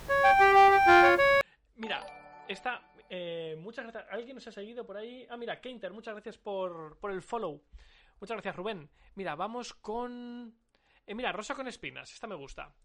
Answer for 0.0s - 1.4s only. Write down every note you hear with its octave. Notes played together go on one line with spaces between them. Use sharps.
C#5
G5
G4
G5
G5
F4
C#5
C#5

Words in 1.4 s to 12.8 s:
Mira, esta. eh, muchas gracias. ¿Alguien nos ha seguido por ahí? Ah, mira, Keinter, muchas gracias por, por el follow. Muchas gracias, Rubén. Mira, vamos con. eh, mira, Rosa con espinas, esta me gusta.